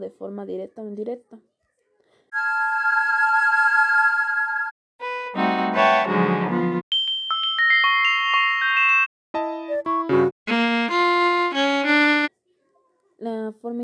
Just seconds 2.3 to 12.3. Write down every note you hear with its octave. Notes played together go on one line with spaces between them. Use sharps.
A5 F6 G#6
B4
G3 A3 C4 D#4 F#4
B4 C#5 E5 F#5 G5 A5
G#2 D3 F3 F#3 G#3 F#4
F3 B3 F4
G7
G7
E6
G7
A#6
C7
C#6
F7
C#6
G6
E7
E7
E4 D#5 A5
D5
E4 C#6
G2 C#3 F#4
A#3
F4
C#4
D4